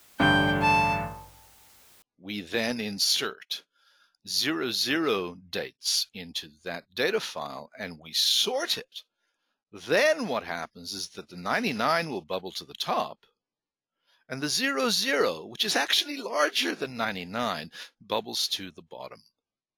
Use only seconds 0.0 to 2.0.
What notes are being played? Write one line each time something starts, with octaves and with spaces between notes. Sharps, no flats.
A1 G2 D3 G5
A5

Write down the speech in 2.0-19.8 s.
we then insert zero zero dates into that data file and we sort it, then what happens is that the 99 will bubble to the top and the zero zero, which is actually larger than 99, bubbles to the bottom.